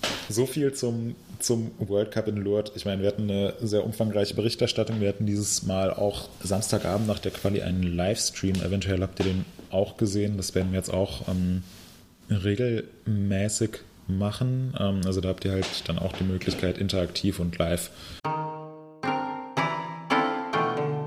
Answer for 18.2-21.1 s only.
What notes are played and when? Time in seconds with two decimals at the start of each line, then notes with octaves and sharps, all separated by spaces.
18.25 D#3
19.03 C4 D4 A#4
19.57 E3 E4 D5 A#5
20.10 C4 D4 E4 F4 A4 D5
20.53 B2 E3 A3 D4 F4 G5
20.77 D3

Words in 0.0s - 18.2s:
so viel zum, zum World Cup in Lourdes. Ich meine, wir hatten eine sehr umfangreiche Berichterstattung. Wir hatten dieses Mal auch Samstagabend nach der Quali einen Livestream. Eventuell habt ihr den auch gesehen. Das werden wir jetzt auch ähm, regelmäßig machen. Ähm, also da habt ihr halt dann auch die Möglichkeit, interaktiv und live